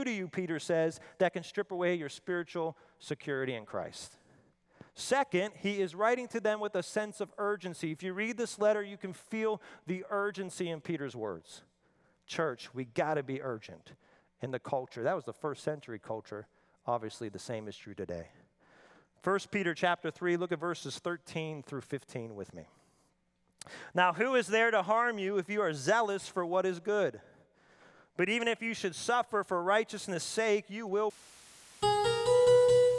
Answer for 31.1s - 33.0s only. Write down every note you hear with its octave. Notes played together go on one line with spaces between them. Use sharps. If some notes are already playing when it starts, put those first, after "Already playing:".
G#4
A#4
B4
B4
B4